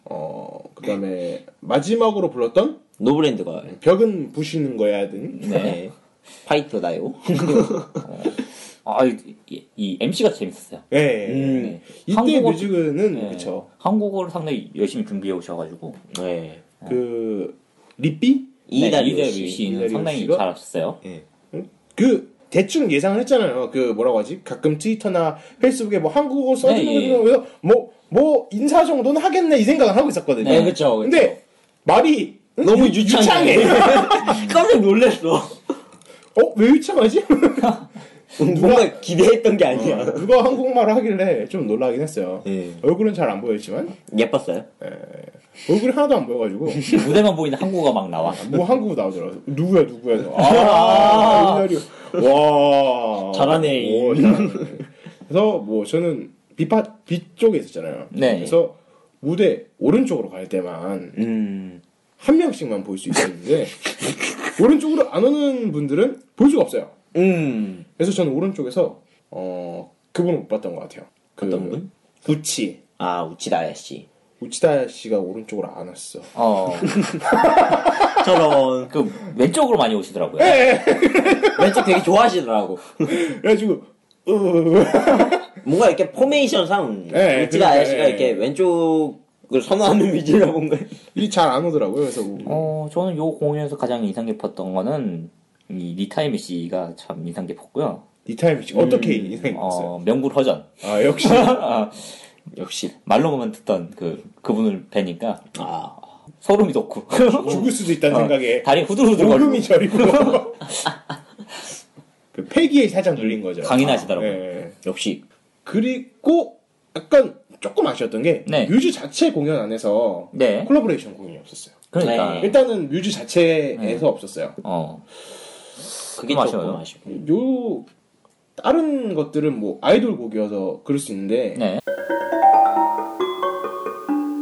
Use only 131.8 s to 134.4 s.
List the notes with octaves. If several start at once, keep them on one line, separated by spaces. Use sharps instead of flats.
C#5
D5
E4 C#5
D5
E4 E5
G5
A4 A5
E6
E4
A4
F#4 D6
C#5 C#6
A4
A4
D4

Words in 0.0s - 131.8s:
어, 그 다음에 마지막으로 불렀던 No brand girls. 벽은 부시는 거야 등. 네. ファイトだよ. 아, 이, 이- 이 MC가 재밌었어요. 네. 음. 이때 한국어- 뮤직은 네. 그쵸. 한국어를 상당히 열심히 준비해 오셔가지고 네. 그 리삐 이다리오 씨. 상당히? 잘하셨어요. 그 대충 예상을 했잖아요. 그 뭐라고 하지? 가끔 트위터나 페이스북에 뭐 한국어 써주는 네, 예. 거 그래서 뭐뭐 인사 정도는 하겠네 이 생각을 하고 있었거든요. 네, 그쵸, 그쵸. 근데 말이 응? 너무 유- 유창해. 깜짝 놀랐어. 어? 왜 유창하지? 뭔가 기대했던 게 아니야. 누가 한국말을 하길래 좀 놀라긴 했어요. 예. 얼굴은 잘 안 보였지만 예뻤어요? 얼굴이 하나도 안 보여가지고 무대만 보이는 한국어가 막 나와. 뭐 한국어 나오더라고. 누구야 누구야. 아, 이날이 와 잘하네. 오, 잘하네. 그래서 뭐 저는 비파 빛 쪽에 있었잖아요. 네. 그래서 무대 오른쪽으로 갈 때만 음. 한 명씩만 볼 수 있었는데 오른쪽으로 안 오는 분들은 볼 수가 없어요. 음. 그래서 저는 오른쪽에서 어 그분을 못 봤던 것 같아요. 그 어떤 분? 우치 아, 우치다야 씨. 우치다 씨가 오른쪽으로 안 왔어. 어, 저런. 그 왼쪽으로 많이 오시더라고요. 왼쪽 되게 좋아하시더라고. 그래가지고 으 뭔가 이렇게 포메이션상 네, 우치다야 그러니까, 씨가 예. 이렇게 왼쪽을 선호하는 위주라 뭔가. 일이 잘 안 오더라고요. 그래서 뭐 어, 저는 요 공연에서 가장 인상 깊었던 거는 이 리타이미 씨가 참 인상 깊었고요. 이타임 씨 어떻게 인상이 있어요? 어, 명불허전. 아 역시 아, 역시. 말로만 듣던 그 그분을 뵈니까 아. 소름이 돋고 죽을 수도 있다는 생각에 다리 후들후들 오금이 거리고 저리고 그 폐기에 살짝 눌린 거죠. 강인하시더라고요. 네. 역시. 그리고 약간 조금 아쉬웠던 게 네. 뮤즈 자체 공연 안에서 네. 콜라보레이션 공연이 없었어요. 그러니까 네. 일단은 뮤즈 자체에서 없었어요. 어, 그게 좀 조금 아쉬워요. 아쉽고. 요 다른 것들은 뭐 아이돌 곡이어서 그럴 수 있는데 네.